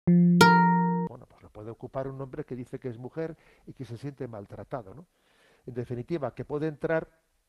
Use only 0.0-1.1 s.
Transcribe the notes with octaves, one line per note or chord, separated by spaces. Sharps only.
F3
A#4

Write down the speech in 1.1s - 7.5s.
Bueno, pues lo puede ocupar un hombre que dice que es mujer y que se siente maltratado, ¿no? En definitiva, que puede entrar